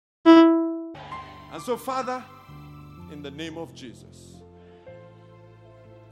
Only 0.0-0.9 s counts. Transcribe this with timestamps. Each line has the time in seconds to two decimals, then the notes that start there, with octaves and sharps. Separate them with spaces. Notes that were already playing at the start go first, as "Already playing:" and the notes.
0.26 E4